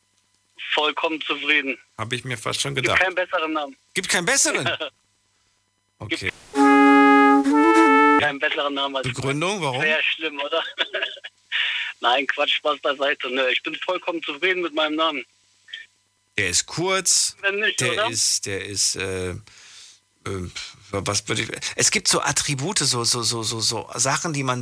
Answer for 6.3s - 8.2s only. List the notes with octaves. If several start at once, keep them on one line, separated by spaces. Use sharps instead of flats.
C#4 G#4
C#4
D4 A4
E4
E4
C#4
D4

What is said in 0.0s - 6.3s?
Vollkommen zufrieden. Habe ich mir fast schon Gibt gedacht. keinen besseren Namen. Gibt keinen besseren? Gibt Okay.